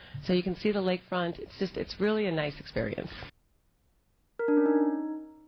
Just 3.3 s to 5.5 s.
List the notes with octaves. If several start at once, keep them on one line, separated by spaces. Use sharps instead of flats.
A#4
D4
C#4
D#4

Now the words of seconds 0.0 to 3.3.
So you can see the lakefront. It's just, it's really a nice experience.